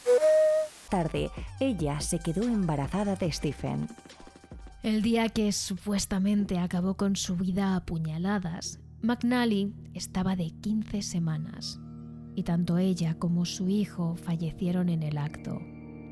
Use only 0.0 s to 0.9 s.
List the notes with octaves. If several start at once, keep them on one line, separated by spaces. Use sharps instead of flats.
B4
D#5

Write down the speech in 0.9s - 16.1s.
tarde ella se quedó embarazada de Stephen. El día que supuestamente acabó con su vida a puñaladas, McNally estaba de 15 semanas y tanto ella como su hijo fallecieron en el acto.